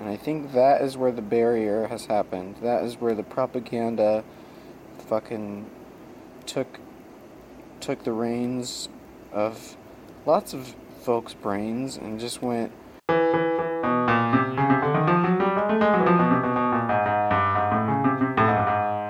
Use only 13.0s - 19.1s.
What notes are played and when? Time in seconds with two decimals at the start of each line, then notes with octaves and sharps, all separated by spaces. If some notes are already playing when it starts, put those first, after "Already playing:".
13.09 E3
13.34 E3
13.59 E3
13.83 B2
14.08 A#2
14.33 C3
14.57 C#3
14.70 C3
14.82 D3
14.94 D#3
15.07 F3
15.24 F#3
15.40 G3
15.57 G#3
15.69 A3
15.81 G#3
15.94 F#3
16.00 E3
16.06 F3
16.19 B2
16.31 C3
16.43 B2
16.56 B2
16.72 A#2
16.89 G#2
17.06 G#2
17.31 G2
17.55 G#2
17.72 A2
17.88 C#3
18.04 C3
18.21 C3
18.37 A2
18.48 G#2
18.57 G2
18.67 G#2